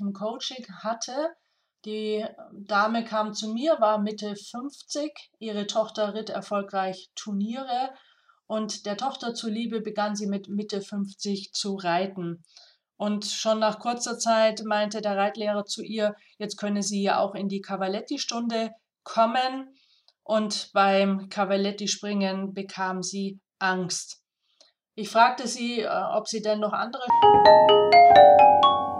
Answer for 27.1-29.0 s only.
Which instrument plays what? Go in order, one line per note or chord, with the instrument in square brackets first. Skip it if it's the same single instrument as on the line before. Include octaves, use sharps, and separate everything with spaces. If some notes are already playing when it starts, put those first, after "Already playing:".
Already playing: [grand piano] A#5
[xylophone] G#4 [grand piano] G#5
[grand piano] G#5
[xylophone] D#5 [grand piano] A5
[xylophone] G#4
F5
[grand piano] G5
[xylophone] D5 [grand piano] F#5
[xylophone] G#5
C#6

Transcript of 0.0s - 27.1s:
im Coaching hatte. Die Dame kam zu mir, war Mitte 50, ihre Tochter ritt erfolgreich Turniere und der Tochter zuliebe begann sie mit Mitte 50 zu reiten. Und schon nach kurzer Zeit meinte der Reitlehrer zu ihr, jetzt könne sie ja auch in die Cavaletti-Stunde kommen. Und beim Cavaletti-Springen bekam sie Angst. Ich fragte sie, äh, ob sie denn noch andere